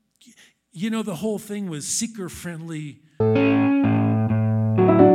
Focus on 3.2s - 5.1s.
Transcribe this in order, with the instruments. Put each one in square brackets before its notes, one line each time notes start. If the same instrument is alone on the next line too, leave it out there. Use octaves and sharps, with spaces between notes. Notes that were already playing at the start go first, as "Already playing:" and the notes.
Already playing: [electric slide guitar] A2 [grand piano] A4
[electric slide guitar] C#4
A2
A2
[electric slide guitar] F#3 [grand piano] F#4
[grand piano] E4
D4 F#4